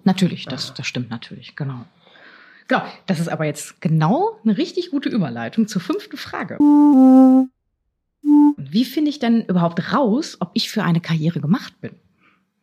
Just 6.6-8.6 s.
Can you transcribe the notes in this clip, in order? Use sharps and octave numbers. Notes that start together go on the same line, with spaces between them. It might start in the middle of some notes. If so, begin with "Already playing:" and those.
Already playing: D4
C4
D4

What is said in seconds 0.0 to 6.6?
Natürlich, das, das stimmt natürlich, genau. Genau, das ist aber jetzt genau eine richtig gute Überleitung zur fünften Frage.